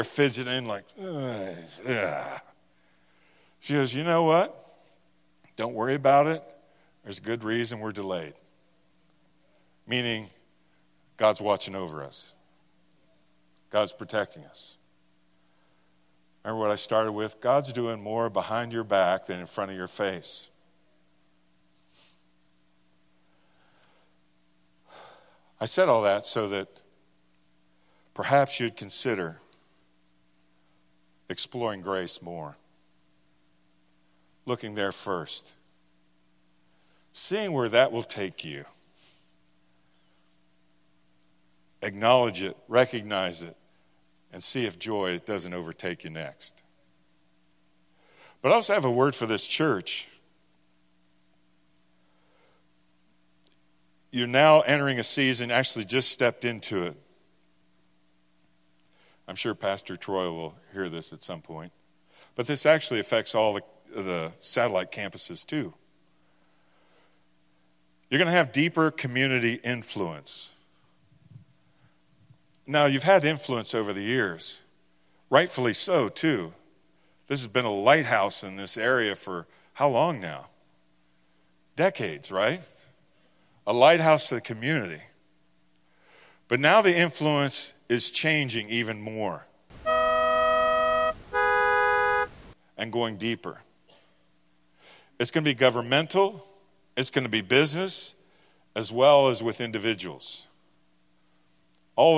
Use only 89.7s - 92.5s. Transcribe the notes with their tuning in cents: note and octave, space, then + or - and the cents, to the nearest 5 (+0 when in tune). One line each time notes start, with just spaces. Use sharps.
B3 +5 D#5 +40
G#4 +0 B4 +0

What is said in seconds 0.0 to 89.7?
fidgeting, like, Ugh. she goes, You know what? Don't worry about it. There's a good reason we're delayed. Meaning, God's watching over us, God's protecting us. Remember what I started with? God's doing more behind your back than in front of your face. I said all that so that perhaps you'd consider exploring grace more, looking there first, seeing where that will take you. Acknowledge it, recognize it, and see if joy doesn't overtake you next. But I also have a word for this church. You're now entering a season, actually just stepped into it. I'm sure Pastor Troy will hear this at some point. But this actually affects all the, the satellite campuses too. You're going to have deeper community influence. Now, you've had influence over the years, rightfully so, too. This has been a lighthouse in this area for how long now? Decades, right? A lighthouse to the community. But now the influence is changing even more